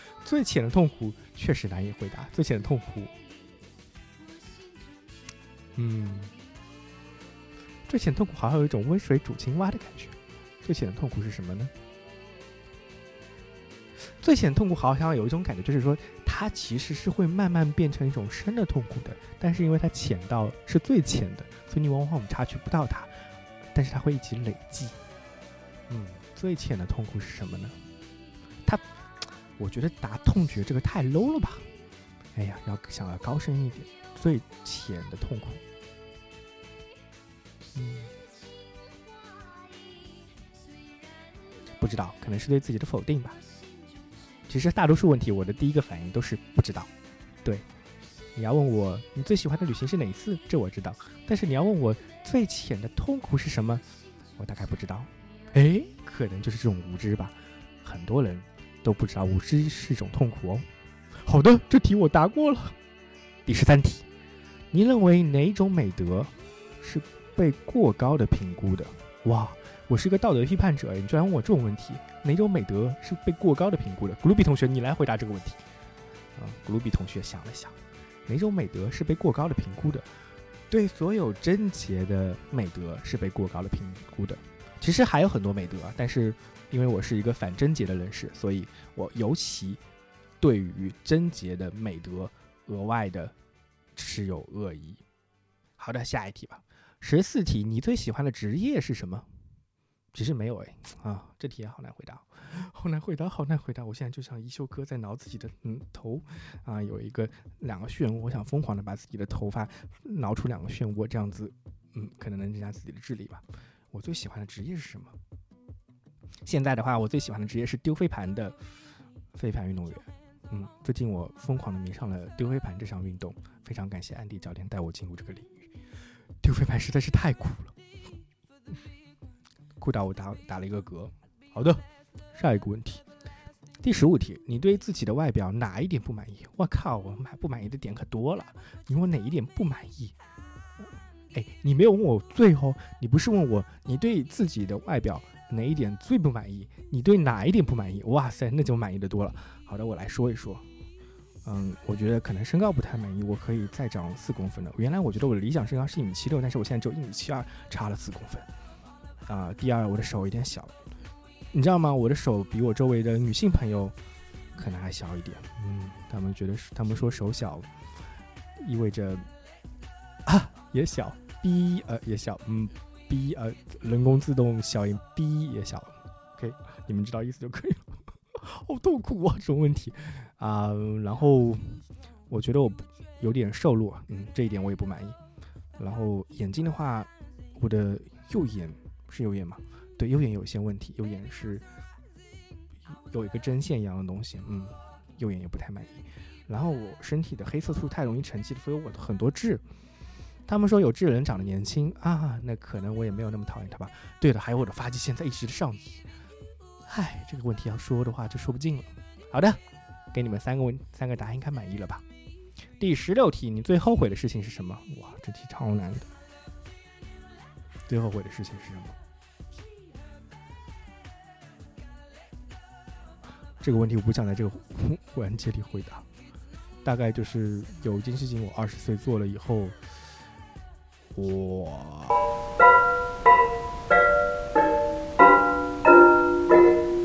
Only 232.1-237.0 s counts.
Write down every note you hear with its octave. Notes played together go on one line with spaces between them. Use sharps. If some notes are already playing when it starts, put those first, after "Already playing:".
Already playing: A#4 D5 G#5 B5
B4 F5 B5
A#4 F5 B5
B4 D5 F5
D#4 A#4 D5
D4 F#4 B4 F5 B5
D4 F4 B4 D#5 A#5
F4 A#4 D#5 F#5